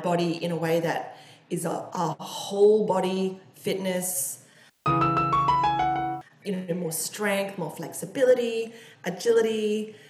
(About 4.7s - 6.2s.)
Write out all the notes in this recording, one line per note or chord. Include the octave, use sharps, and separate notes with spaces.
C#3 E3 D#6
E6
E6
C#6
B5
G#5
F#5
F#5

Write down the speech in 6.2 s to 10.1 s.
you know, more strength, more flexibility, agility,